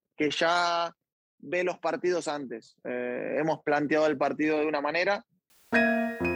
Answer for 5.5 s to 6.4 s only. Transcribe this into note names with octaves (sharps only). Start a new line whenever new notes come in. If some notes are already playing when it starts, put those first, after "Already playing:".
A#3 A#4 E5 G#6 A#6 D#7
F2 D#7